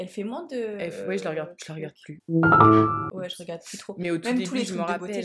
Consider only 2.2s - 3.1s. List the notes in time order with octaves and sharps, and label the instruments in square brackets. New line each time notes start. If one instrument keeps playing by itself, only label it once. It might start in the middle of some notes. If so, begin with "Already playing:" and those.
[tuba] E3
[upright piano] F6
E6
[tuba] A2 [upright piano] D6